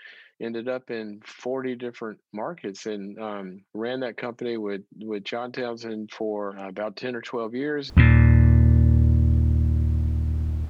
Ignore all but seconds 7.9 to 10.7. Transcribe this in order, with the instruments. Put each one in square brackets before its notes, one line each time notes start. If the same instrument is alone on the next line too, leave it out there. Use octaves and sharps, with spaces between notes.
[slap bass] D#2 A#2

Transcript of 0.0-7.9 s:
ended up in 40 different markets and um, ran that company with, with John Townsend for about 10 or 12 years.